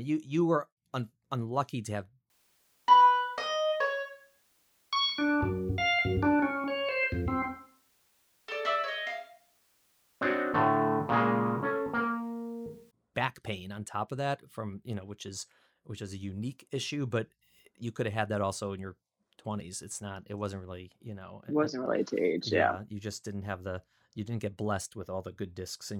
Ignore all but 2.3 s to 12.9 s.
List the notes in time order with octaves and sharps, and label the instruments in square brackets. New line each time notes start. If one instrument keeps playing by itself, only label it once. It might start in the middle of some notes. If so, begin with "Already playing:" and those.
[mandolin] B4
D#5
C#5
[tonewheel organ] C#6
D4
F#2
F5
F#2
D4
C#4
C#5
C5
F2
C4
[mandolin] A4 D5
D5 E5 D6 E6
C#5 D#5
F5
[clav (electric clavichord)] C4 D4 D#4 F#4 C#5 F#5
A2 D3 A3
A#2 C#3 G#3 A#3
C#4 A4
A#3 A#4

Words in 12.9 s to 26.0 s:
back pain on top of that from you know which is which is a unique issue but you could have had that also in your 20s. It's not, it wasn't really, you know, it wasn't related to age. Yeah. yeah. You just didn't have the, you didn't get blessed with all the good discs in